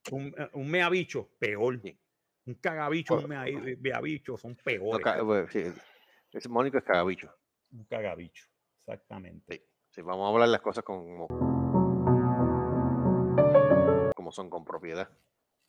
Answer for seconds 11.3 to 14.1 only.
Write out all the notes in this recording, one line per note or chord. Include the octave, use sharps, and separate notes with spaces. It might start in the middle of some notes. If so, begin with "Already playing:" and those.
Already playing: E2 B2
F1
F#3
B2
E2
F1
F#3
D3 D5
C#5
F#2 D5
A4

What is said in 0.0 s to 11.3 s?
Un, eh, un meabicho, peor. Sí. Un cagabicho, un mea- meabicho, son No, peores. bueno, sí, ese Mónico es cagabicho. un cagabicho, exactamente. Sí. Sí, vamos a hablar las cosas como,